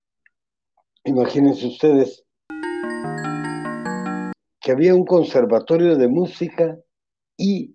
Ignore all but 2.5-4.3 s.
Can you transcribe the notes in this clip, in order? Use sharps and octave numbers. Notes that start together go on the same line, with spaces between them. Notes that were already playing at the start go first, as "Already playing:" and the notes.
Already playing: D#4
F4 A#6
A#3
A#6
D#3
G#6
D4
F4 A#6
A#3
F#3 G#6
D4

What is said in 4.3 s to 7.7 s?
que había un conservatorio de música y